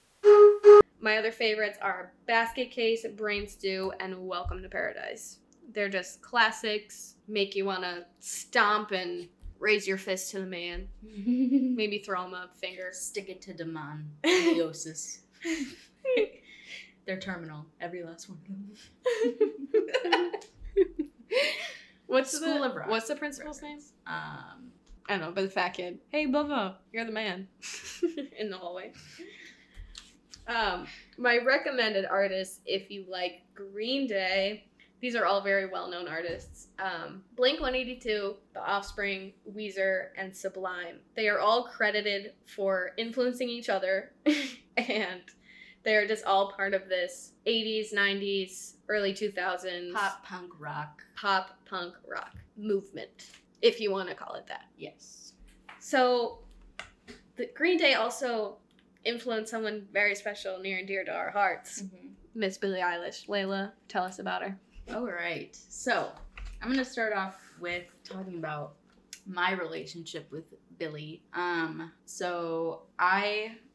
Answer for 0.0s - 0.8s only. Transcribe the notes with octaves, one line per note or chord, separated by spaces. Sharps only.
G#4
G#4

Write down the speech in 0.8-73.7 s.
My other favorites are Basket Case, Brain Stew, and Welcome to Paradise. They're just classics, make you want to stomp and raise your fist to the man. Maybe throw him a finger. Stick it to the man. Meiosis. They're terminal. Every last one of them. What's School the, of Rock What's the principal's name? Um, I don't know, but the fat kid. Hey, Bubba, you're the man. In the hallway. Um, my recommended artists, if you like Green Day, these are all very well known artists. Um, Blink 182, The Offspring, Weezer, and Sublime. They are all credited for influencing each other, and they're just all part of this 80s, 90s, early 2000s pop punk rock. pop punk rock movement, if you want to call it that. Yes. So, the Green Day also influenced someone very special, near and dear to our hearts, Miss Billie Eilish. Layla, tell us about her. All right. So I'm gonna start off with talking about my relationship with Billie. Um, so I